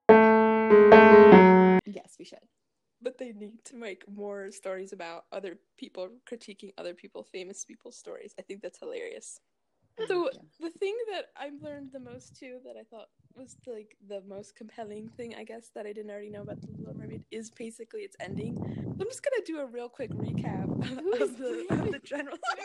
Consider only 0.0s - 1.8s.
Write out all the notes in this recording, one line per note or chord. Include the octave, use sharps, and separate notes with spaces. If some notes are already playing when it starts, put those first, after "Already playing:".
A3
G#3
A3
G#3
F#3